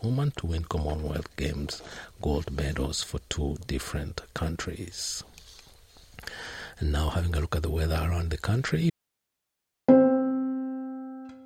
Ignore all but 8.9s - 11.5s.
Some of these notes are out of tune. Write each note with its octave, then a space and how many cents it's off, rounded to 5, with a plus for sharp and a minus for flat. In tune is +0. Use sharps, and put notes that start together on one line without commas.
C4 +5